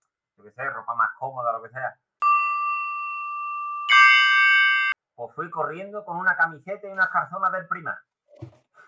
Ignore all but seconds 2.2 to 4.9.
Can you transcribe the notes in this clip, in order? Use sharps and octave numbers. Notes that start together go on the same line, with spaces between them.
D6
D6 G6 C7 C#7 F#7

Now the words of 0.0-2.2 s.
yo que sé, ropa más cómoda, lo que sea,